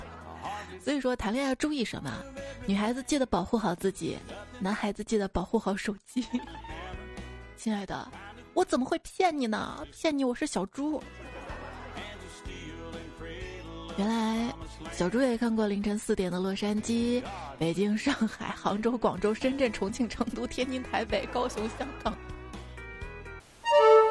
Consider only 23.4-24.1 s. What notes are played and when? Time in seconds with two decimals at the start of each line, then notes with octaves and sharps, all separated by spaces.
23.65 A#5
23.72 D5
23.79 A4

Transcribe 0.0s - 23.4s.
所以说，谈恋爱注意什么？女孩子记得保护好自己，男孩子记得保护好手机。亲爱的，我怎么会骗你呢？骗你，我是小猪。原来小猪也看过凌晨四点的洛杉矶、北京、上海、杭州、广州、深圳、重庆、成都、天津、台北、高雄、香港。